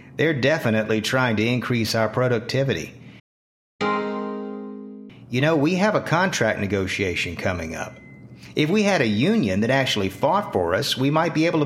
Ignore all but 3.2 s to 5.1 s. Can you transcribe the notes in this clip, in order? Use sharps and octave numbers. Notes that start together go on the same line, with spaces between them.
G#3 C4 D#4 A#4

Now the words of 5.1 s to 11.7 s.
You know, we have a contract negotiation coming up. If we had a union that actually fought for us, we might be able to